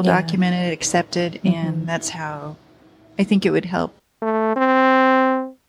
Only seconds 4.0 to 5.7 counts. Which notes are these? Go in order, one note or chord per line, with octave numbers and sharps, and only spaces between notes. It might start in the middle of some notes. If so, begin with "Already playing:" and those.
A3
C4